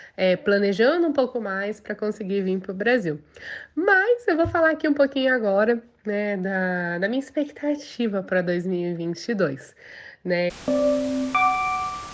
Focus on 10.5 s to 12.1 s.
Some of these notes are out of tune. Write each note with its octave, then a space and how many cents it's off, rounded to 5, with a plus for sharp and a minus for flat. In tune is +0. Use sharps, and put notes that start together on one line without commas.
C4 +0 D5 -5
F#5 +15 D6 +0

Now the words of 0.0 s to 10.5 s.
é, planejando um pouco mais para conseguir vir para o Brasil. Mas eu vou falar aqui um pouquinho agora, né, da, da minha expectativa para 2022 né?